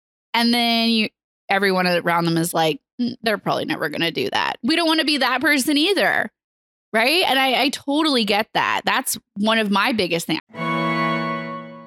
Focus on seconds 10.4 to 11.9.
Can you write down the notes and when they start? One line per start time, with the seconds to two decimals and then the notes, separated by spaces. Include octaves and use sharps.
10.53 A#2 E3 B4 C#5 C#6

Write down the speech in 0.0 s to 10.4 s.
And then you, everyone around them is like, they're probably never going to do that. We don't want to be that person either. Right. And I, I totally get that. That's one of my biggest things.